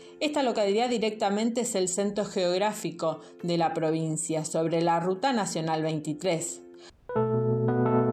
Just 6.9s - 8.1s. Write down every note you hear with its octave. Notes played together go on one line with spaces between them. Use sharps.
B4
B2 A3 A4
B2
B2
B2 B3 B4
B2 A3 A4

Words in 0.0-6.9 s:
esta localidad directamente es el centro geográfico de la provincia, sobre la Ruta Nacional 23.